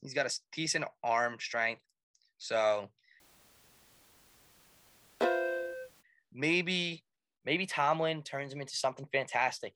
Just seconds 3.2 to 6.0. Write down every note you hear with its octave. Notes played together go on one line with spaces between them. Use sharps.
F4 B4 C5 E5